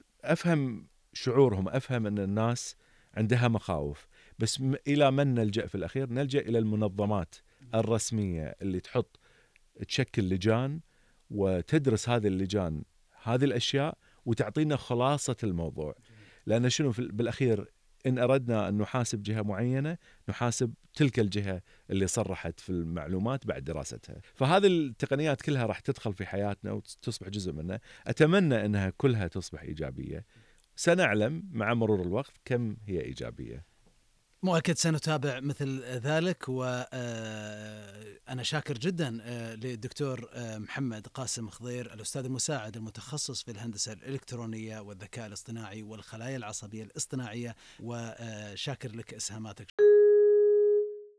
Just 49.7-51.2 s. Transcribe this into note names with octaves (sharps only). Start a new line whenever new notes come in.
G#4